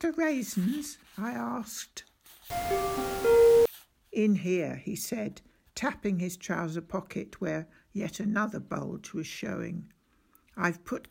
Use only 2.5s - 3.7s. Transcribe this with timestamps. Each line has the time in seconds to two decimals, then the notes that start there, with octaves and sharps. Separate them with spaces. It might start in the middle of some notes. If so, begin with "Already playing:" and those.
Already playing: F5
2.71 G4
2.98 C4
3.25 A#4